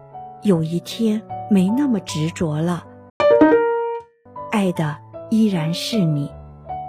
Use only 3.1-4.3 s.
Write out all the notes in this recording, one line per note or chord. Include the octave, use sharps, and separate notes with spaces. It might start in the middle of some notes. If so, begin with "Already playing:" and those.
D5
A#4
D#4
A#4